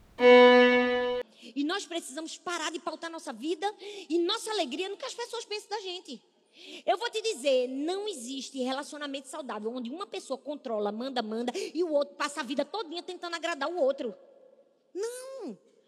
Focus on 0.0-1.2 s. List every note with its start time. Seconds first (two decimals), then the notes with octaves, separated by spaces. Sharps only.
0.19 B3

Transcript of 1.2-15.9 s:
E nós precisamos parar de pautar nossa vida e nossa alegria no que as pessoas pensam da gente. Eu vou te dizer, não existe relacionamento saudável onde uma pessoa controla, manda, manda e o outro passa a vida todinha tentando agradar o outro. Não.